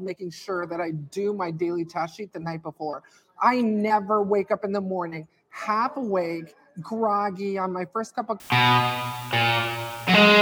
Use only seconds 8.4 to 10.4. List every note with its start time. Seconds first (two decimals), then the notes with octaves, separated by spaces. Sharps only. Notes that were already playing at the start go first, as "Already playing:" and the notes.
8.52 B2
9.33 A#2
10.09 F#3
10.14 G#3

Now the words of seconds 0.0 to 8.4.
making sure that I do my daily task sheet the night before. I never wake up in the morning half awake, groggy on my first cup of